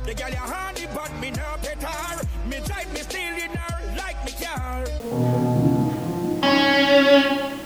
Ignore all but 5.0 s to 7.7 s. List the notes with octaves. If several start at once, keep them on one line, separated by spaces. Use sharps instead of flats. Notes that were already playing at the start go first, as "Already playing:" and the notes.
Already playing: A#3
B2
B2
C#2
G#2
F3
G#2
C#4 D#4